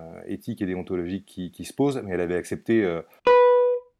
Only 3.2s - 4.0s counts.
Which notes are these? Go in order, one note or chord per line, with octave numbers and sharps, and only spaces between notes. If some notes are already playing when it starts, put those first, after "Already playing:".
B4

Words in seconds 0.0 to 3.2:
éthiques et déontologiques qui, se posent, mais elle avait accepté